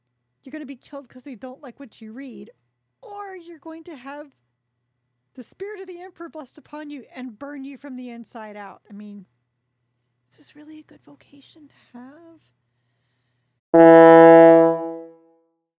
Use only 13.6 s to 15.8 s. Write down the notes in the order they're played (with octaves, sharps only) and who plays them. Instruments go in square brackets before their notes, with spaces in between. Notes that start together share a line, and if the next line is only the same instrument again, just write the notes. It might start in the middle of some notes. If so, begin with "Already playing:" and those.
[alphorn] E3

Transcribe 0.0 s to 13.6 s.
you're going to be killed because they don't like what you read, or you're going to have the spirit of the emperor blessed upon you and burn you from the inside out. I mean, is this really a good vocation to have?